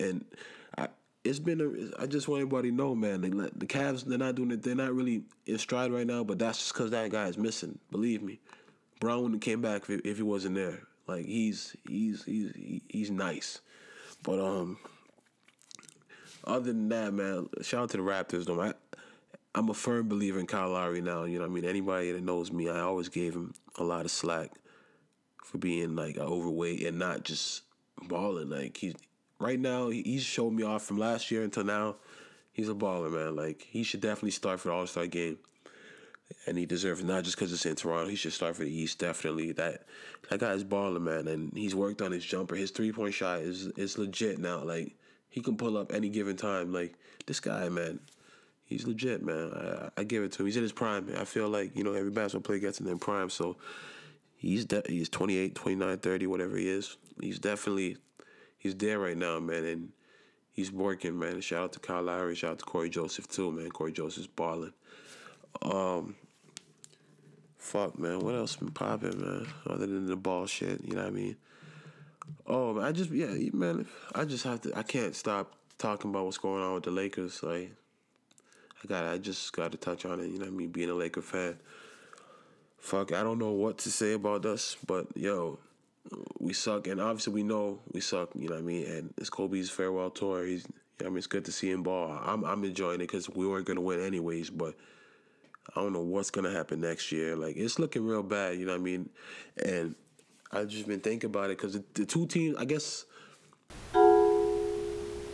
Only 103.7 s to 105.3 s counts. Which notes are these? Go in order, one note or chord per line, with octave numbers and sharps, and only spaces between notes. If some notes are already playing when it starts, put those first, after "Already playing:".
F4 G4 G#4 F#5 A5 B5